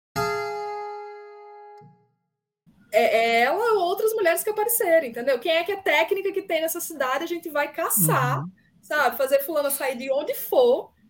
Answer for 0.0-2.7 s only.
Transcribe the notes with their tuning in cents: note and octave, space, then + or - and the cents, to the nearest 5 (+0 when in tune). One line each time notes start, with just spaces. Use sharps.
G#4 +0 F5 -25 A5 +5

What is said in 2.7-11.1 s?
é, é, ela ou outras mulheres que apareceram, entendeu? Quem é que é técnica que tem nessa cidade, a gente vai caçar, uhum. sabe? Fazer fulana sair de onde for,